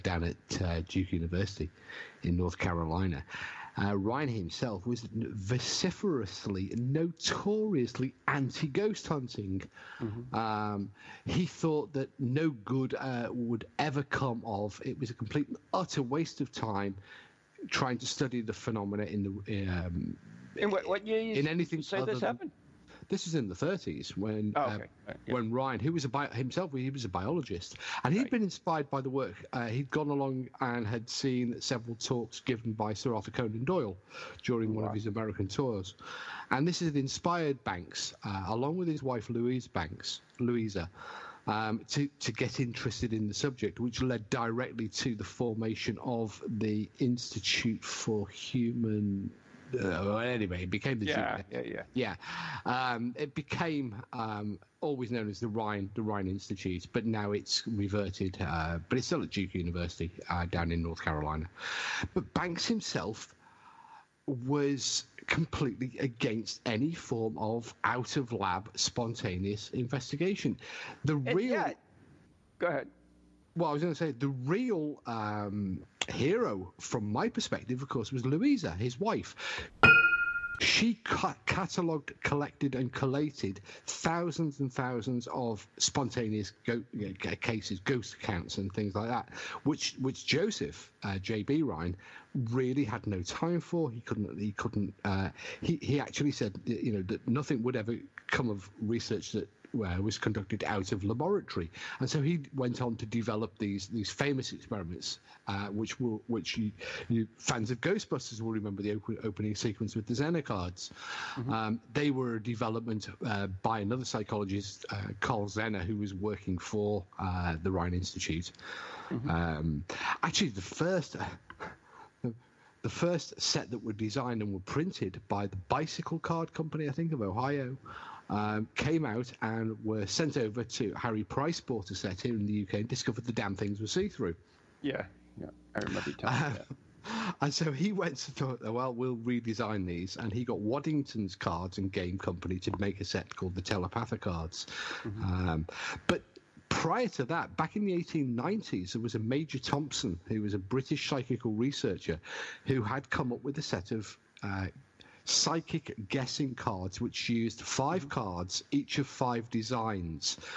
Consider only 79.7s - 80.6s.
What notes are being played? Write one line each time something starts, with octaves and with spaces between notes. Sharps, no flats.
F6 D#7